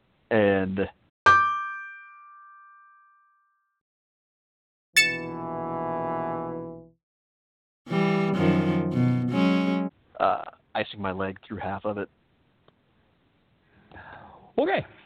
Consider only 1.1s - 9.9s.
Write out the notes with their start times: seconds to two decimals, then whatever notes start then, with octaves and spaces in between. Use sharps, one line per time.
1.26 D6 G6
4.97 A#1 B2 E3 A6 C#7 E7
7.88 E3 G3
8.35 F#2 D#3 F3
8.93 B2
9.30 F#3 G#3 C#4